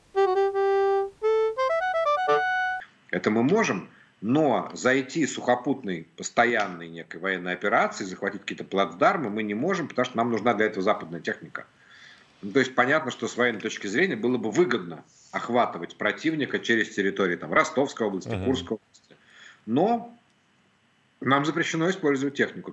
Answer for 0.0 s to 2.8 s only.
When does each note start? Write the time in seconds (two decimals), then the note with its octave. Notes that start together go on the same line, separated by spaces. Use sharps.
0.16 G4
0.26 F#4
0.35 G4
0.52 G4
1.23 A4
1.58 C5
1.69 E5
1.81 F#5
1.94 E5
2.05 D5
2.17 F#5
2.28 A4 D5 F#5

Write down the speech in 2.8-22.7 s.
Это мы можем, Но зайти сухопутной, постоянной некой военной операции, захватить какие-то плацдармы мы не можем, потому что нам нужна для этого западная техника. Ну, то есть понятно, что с военной точки зрения было бы выгодно охватывать противника через территории там, Ростовской области, uh-huh. Курской области. Но нам запрещено использовать технику.